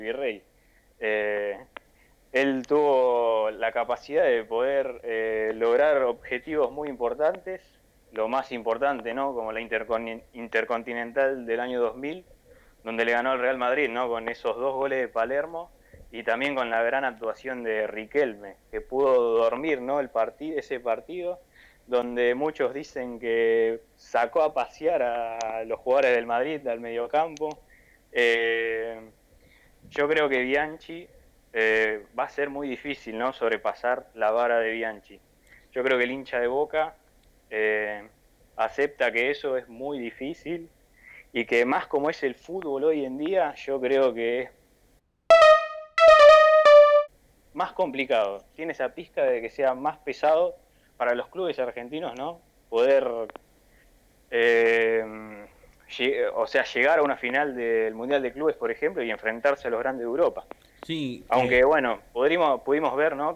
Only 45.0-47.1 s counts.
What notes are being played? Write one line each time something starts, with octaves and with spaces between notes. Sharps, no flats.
E5
D#5
E5
D#5
D5
D#5
D5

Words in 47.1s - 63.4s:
más complicado. Tiene esa pizca de que sea más pesado para los clubes argentinos, ¿no? Poder eh, o sea, llegar a una final del Mundial de Clubes, por ejemplo, y enfrentarse a los grandes de Europa. Sí. Aunque eh, bueno, pudimos, pudimos ver ¿no?